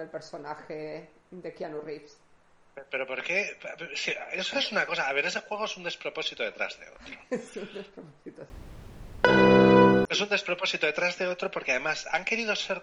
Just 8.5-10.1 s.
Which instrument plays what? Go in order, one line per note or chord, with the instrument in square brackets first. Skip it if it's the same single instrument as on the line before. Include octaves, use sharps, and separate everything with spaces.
[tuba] C2 [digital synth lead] B4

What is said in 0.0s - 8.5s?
el personaje de Keanu Reeves. Pero ¿por qué? Eso es una cosa. A ver, ese juego es un despropósito detrás de otro. es un despropósito.